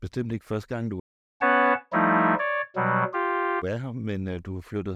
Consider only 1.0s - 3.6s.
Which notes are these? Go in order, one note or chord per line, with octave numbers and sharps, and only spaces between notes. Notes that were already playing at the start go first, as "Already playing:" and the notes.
B3 C#4 B4 C#5 F#5 A5
F3 G3 A3 D#4 E4
C#5 D5
B2 F#3 G3
F4 G4